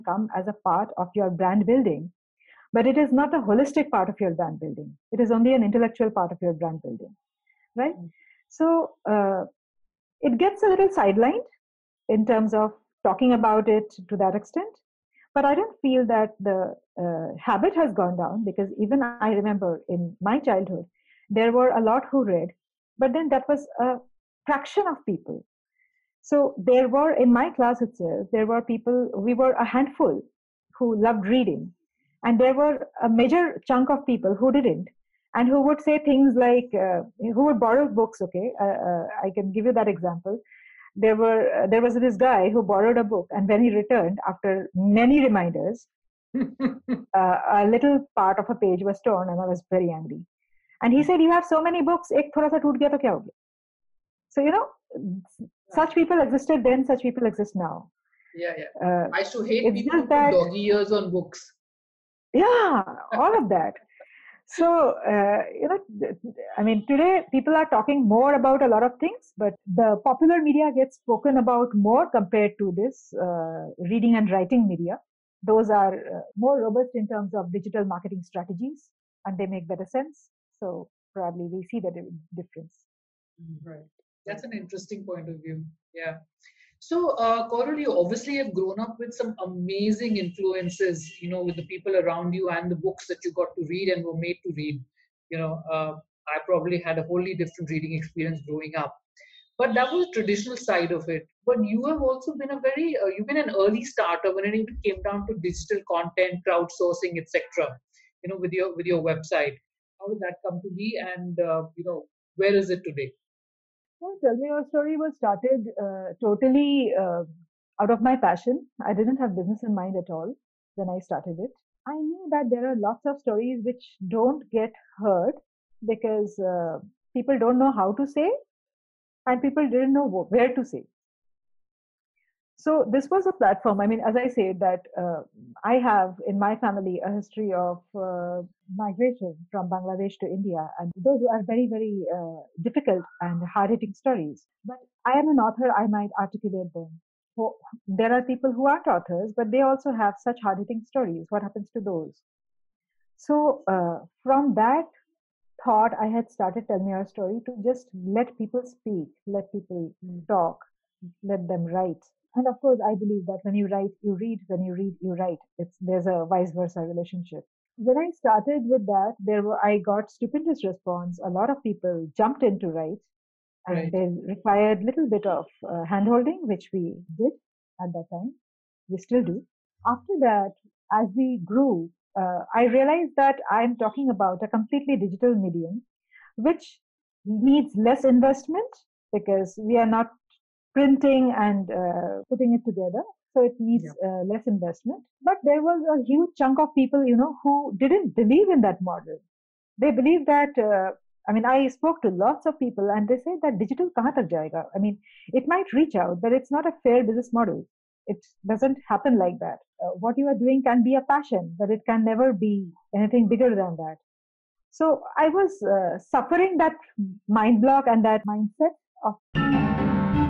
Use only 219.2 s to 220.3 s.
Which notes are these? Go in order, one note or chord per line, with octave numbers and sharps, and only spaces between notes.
D#3 F3 A3 C#4 E6 A6 F7
D2 G2 D#3 G#3 G5 E7
G2 C3 G3
E2 C#3 D4